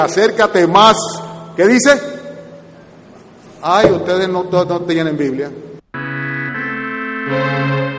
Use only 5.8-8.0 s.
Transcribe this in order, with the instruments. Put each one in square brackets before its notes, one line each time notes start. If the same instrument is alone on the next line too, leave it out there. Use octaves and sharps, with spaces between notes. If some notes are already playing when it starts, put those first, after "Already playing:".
[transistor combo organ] C#3 B3 E4
A3 C4
[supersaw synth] C#3 C5